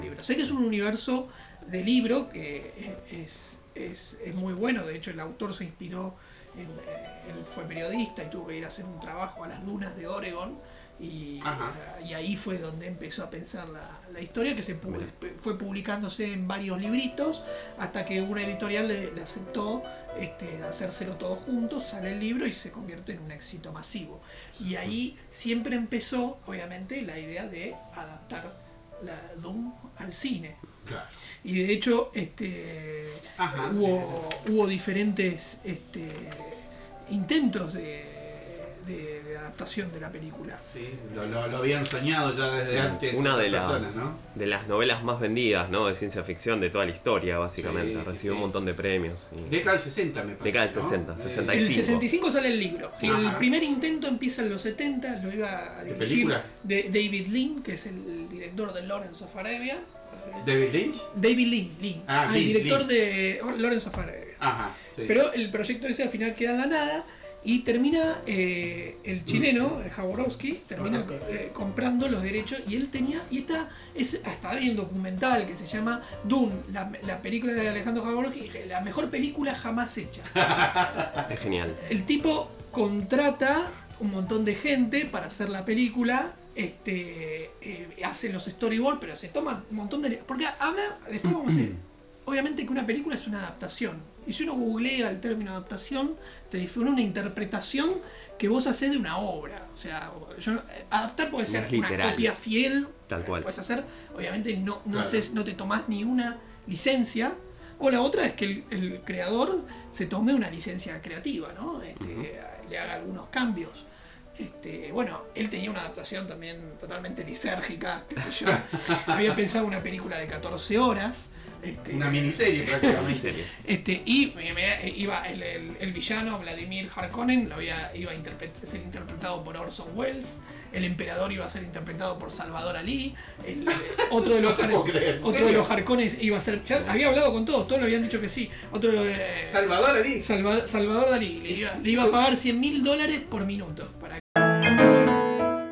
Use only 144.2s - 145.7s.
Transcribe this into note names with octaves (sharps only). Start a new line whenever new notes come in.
E3 A3 E5 G#6
A#3 G#6 C7 D#7 G7
D#3 A3 B3 C4 D#4
A3 B3
E4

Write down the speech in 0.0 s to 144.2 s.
libros. Sé que es un universo de libro que es, es, es muy bueno. De hecho, el autor se inspiró, en, eh, él fue periodista y tuvo que ir a hacer un trabajo a las dunas de Oregon. Y, y ahí fue donde empezó a pensar la, la historia, que se pu- fue publicándose en varios libritos, hasta que una editorial le, le aceptó este, hacérselo todo junto, sale el libro y se convierte en un éxito masivo. Y ahí siempre empezó, obviamente, la idea de adaptar la Doom al cine. Claro. Y de hecho, este, Ajá. hubo, hubo diferentes este, intentos de, de- de adaptación de la película. Sí, lo, lo- lo habían soñado ya desde antes. Una de las, personas, ¿no? de las novelas más vendidas ¿no? de ciencia ficción de toda la historia, básicamente. Sí, Recibió sí. un montón de premios. y- Década del 60, me parece. Década del ¿no? 60, Eh, 65. En el 65 sale el libro. Sí. el primer intento empieza en los 70, lo iba a ¿De dirigir película? de David Lean, que es el director de Lawrence of Arabia. David Lynch. David Lean, Lean. Ah, el director de Lawrence of Arabia. Ajá, sí. Pero el proyecto ese al final queda en la nada y termina eh, el chileno, el Jaworowski, termina eh, comprando los derechos y él tenía, y esta es hasta hay un documental que se llama Dune, la, la película de Alejandro Jaworowski, la mejor película jamás hecha. Es genial. El tipo contrata un montón de gente para hacer la película. Este eh, hace los storyboards, pero se toma un montón de. Porque habla. Después vamos a decir. Obviamente que una película es una adaptación. Y si uno googlea el término adaptación, te dice una interpretación que vos haces de una obra. O sea, yo, eh, adaptar puede ser una copia fiel. Tal cual. Puedes hacer. Obviamente no, no, Claro. haces- no te tomás ni una licencia. O la otra es que el, el creador se tome una licencia creativa, ¿no? Este, Le haga algunos cambios. Este, bueno, él tenía una adaptación también totalmente lisérgica, qué sé yo. Había pensado una película de 14 horas. Este, Una miniserie prácticamente. este, y me- me- iba el, el- el villano Vladimir Harkonnen lo había, iba a ser interpretado por Orson Welles, el emperador iba a ser interpretado por Salvador Ali, el, otro de los, No te Har- puedo creer, ¿en otro de los Harkonnen iba a ser. ya había hablado con todos, todos le habían dicho que sí. Otro de los de- Salvador Ali. Salva- Salvador Dalí le iba, le iba a pagar 100 mil dólares por minuto para